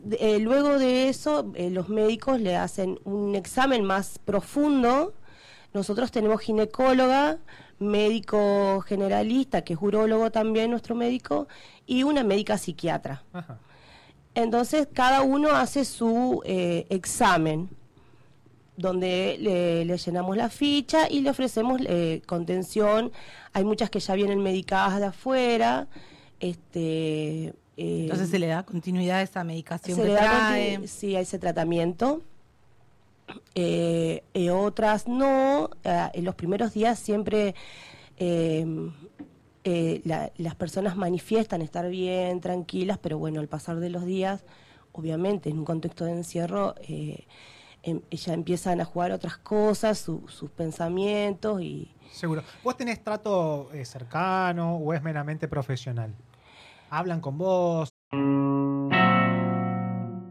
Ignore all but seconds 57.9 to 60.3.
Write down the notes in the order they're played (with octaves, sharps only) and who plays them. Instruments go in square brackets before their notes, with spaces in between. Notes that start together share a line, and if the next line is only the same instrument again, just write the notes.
[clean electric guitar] C#3
A#2 F#3 C4 F#4 A#4 E5